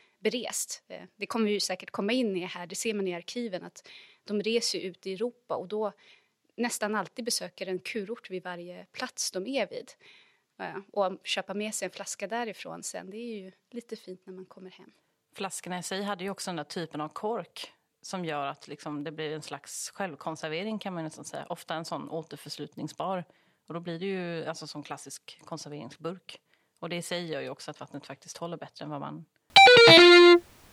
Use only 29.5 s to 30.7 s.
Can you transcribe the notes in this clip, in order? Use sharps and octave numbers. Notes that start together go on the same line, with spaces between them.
G5
B4
A#4
E4
F4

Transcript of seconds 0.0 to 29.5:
berest. Eh, det kommer vi ju säkert komma in i här, det ser man i arkiven att de reser ut i Europa och då nästan alltid besöker en kurort vid varje plats de är vid. Och köpa med sig en flaska därifrån sen, det är ju lite fint när man kommer hem. Flaskorna i sig hade ju också den där typen av kork som gör att liksom det blir en slags självkonservering kan man nästan säga. Ofta en sån återförslutningsbar. Och då blir det ju alltså som klassisk konserveringsburk. Och det i sig gör ju också att vattnet faktiskt håller bättre än vad man